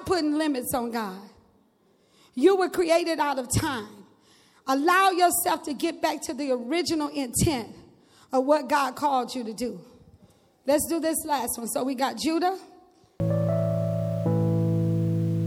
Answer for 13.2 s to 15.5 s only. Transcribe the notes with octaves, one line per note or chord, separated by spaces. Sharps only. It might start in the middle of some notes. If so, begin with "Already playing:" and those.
Already playing: A2 E3 C#5
D5
E5
A2 E3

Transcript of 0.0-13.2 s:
putting limits on God. You were created out of time. Allow yourself to get back to the original intent of what God called you to do. Let's do this last one. So we got Judah,